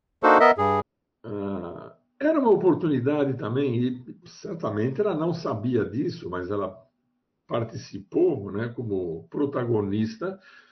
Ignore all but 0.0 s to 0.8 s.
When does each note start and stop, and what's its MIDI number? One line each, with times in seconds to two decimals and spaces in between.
0.23 0.38 58
0.23 0.38 62
0.23 0.38 63
0.23 0.38 66
0.23 0.38 69
0.23 0.38 72
0.40 0.51 59
0.40 0.51 70
0.40 0.51 75
0.40 0.51 76
0.58 0.80 43
0.58 0.80 68